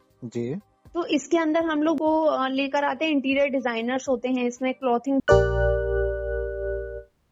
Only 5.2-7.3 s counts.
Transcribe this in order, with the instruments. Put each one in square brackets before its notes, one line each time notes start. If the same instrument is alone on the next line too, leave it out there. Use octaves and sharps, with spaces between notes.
[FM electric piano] A#1 G4 A#4 D5 F#6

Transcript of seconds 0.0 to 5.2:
जी। तो इसके अंदर हम लोग वो लेकर आते हैं इंटीरियर डिजाइनर्स होते हैं इसमें क्लॉथिंग